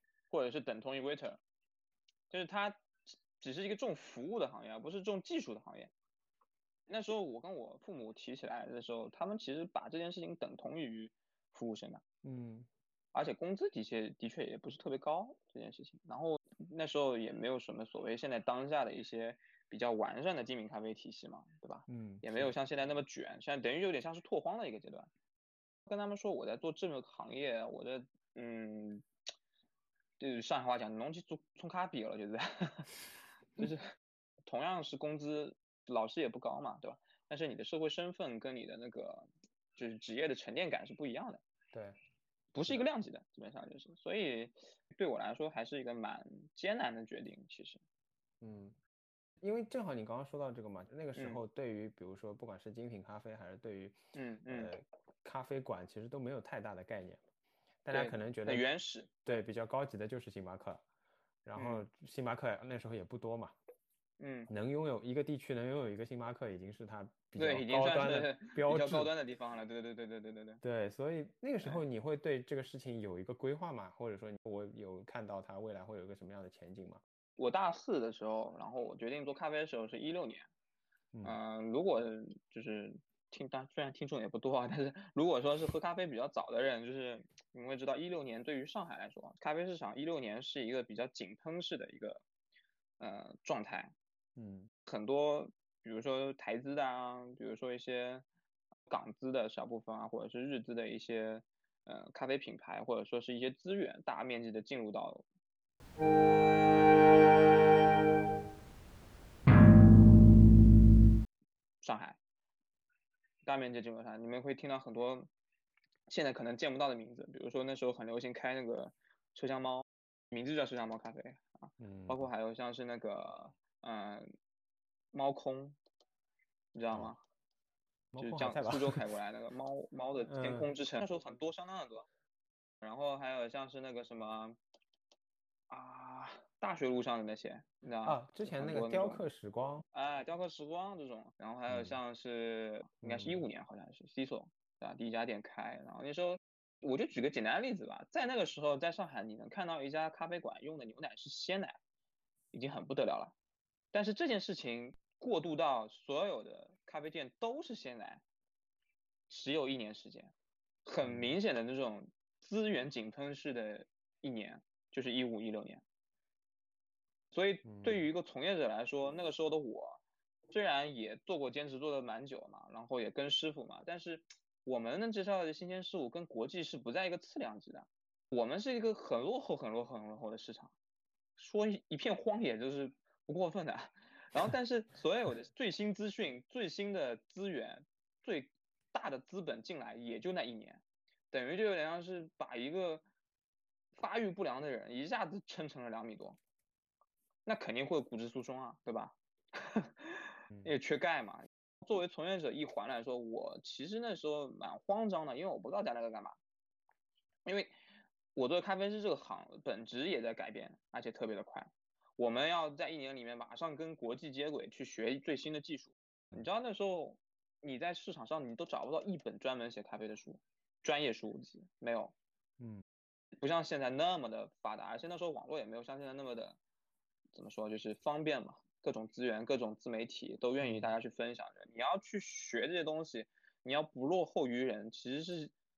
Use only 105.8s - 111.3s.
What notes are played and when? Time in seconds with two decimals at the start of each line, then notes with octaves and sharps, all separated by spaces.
105.99 G#2 D#3 A#4 G5
109.47 A1 G#2 B2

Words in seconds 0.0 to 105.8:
或者是等同于 waiter，就是它只是一个重服务的行业，而不是重技术的行业。那时候我跟我父母提起来的时候，他们其实把这件事情等同于服务生的，嗯，而且工资的确的确也不是特别高这件事情。然后那时候也没有什么所谓现在当下的一些比较完善的精品咖啡体系嘛，对吧？嗯，也没有像现在那么卷，现在等于有点像是拓荒的一个阶段。跟他们说我在做这个行业，我的嗯。就是上海话讲，侬去做冲咖比了， 就是，就是同样是工资，老师也不高嘛，对吧？但是你的社会身份跟你的那个就是职业的沉淀感是不一样的，对，不是一个量级的，基本上就是，所以对我来说还是一个蛮艰难的决定，其实，嗯，因为正好你刚刚说到这个嘛，那个时候对于比如说不管是精品咖啡还是对于嗯嗯咖啡馆，其实都没有太大的概念。大家可能觉得原始，对比较高级的就是星巴克，然后星巴克那时候也不多嘛，嗯，能拥有一个地区能拥有一个星巴克已经是它比较高端的标志，高端的地方了，对对对对对对对对，所以那个时候你会对这个事情有一个规划吗？或者说我有看到它未来会有一个什么样的前景吗？我大四的时候，然后我决定做咖啡的时候是一六年，嗯，如果就是听，但虽然听众也不多啊，但是如果说是喝咖啡比较早的人，就是你会知道，一六年对于上海来说，咖啡市场一六年是一个比较井喷式的一个呃状态。嗯，很多比如说台资的啊，比如说一些港资的小部分啊，或者是日资的一些呃咖啡品牌，或者说是一些资源，大面积的进入到